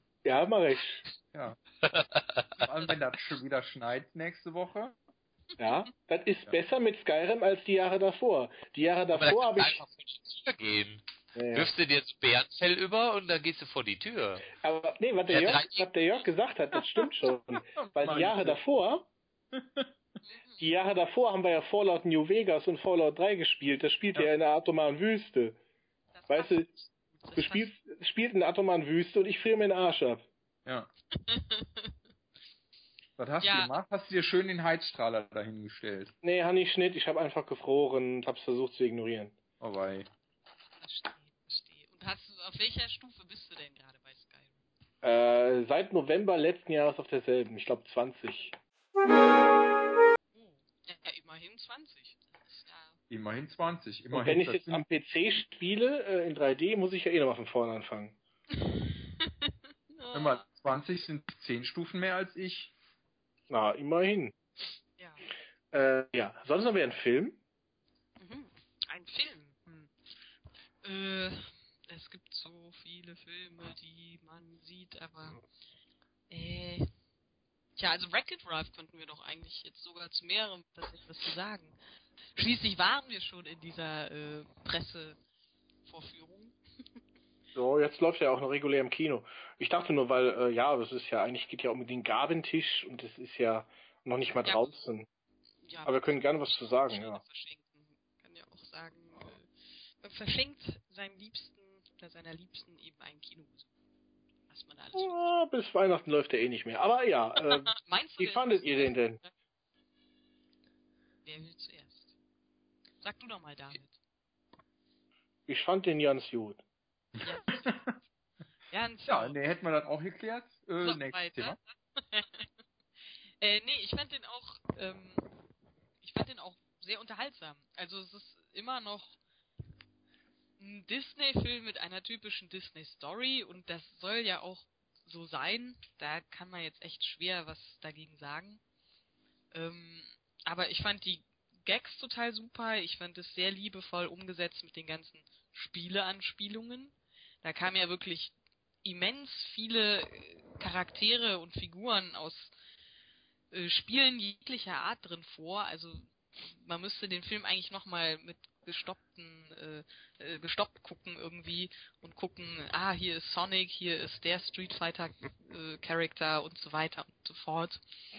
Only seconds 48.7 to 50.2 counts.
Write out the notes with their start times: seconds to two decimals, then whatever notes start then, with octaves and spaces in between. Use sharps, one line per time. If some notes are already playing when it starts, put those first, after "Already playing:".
48.94 G4
49.06 B3 D#4 G#4 A#4 C#5
49.95 A#4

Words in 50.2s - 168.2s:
Oh, ja, immerhin 20. Das ist ja... Immerhin 20. Und Immerhin. wenn ich jetzt am PC spiele, äh, in 3D, muss ich ja eh nochmal von vorne anfangen. Mal, 20 sind 10 Stufen mehr als ich. Na, immerhin. Ja. Äh, ja, sonst noch wieder ein Film. Mhm. Ein Film. Hm. Äh, es gibt so viele Filme, die man sieht, aber äh, tja, also Wreck-It Ralph könnten wir doch eigentlich jetzt sogar zu mehreren tatsächlich was zu sagen. Schließlich waren wir schon in dieser äh, Pressevorführung. So, jetzt läuft er auch noch regulär im Kino. Ich dachte nur, weil, äh, ja, das ist ja, eigentlich geht ja um den Gabentisch und das ist ja noch nicht mal Ja. draußen. Ja, Aber wir können gerne was zu sagen, ja. Verschenken. Kann ja auch sagen, äh, man verschenkt seinem Liebsten oder seiner Liebsten eben einen Kinobesuch. Was man alles Ja, bis Weihnachten läuft er eh nicht mehr. Aber ja, äh, wie fandet ihr den denn? Wer will zuerst? Sag du doch mal, David. ich fand den ganz gut. Ja, Ja, ne, hätten wir das auch geklärt. Äh, So, nächstes. Thema. äh, nee, ich fand den auch, ähm, ich fand den auch sehr unterhaltsam. Also es ist immer noch ein Disney-Film mit einer typischen Disney-Story und das soll ja auch so sein. Da kann man jetzt echt schwer was dagegen sagen. Ähm, aber ich fand die Gags total super. Ich fand es sehr liebevoll umgesetzt mit den ganzen Spieleanspielungen. Da kamen ja wirklich immens viele äh, Charaktere und Figuren aus äh, Spielen jeglicher Art drin vor. Also man müsste den Film eigentlich nochmal mit gestoppten, äh, äh, gestoppt gucken irgendwie und gucken, ah, hier ist Sonic, hier ist der Street Fighter äh, Charakter und so weiter und so fort.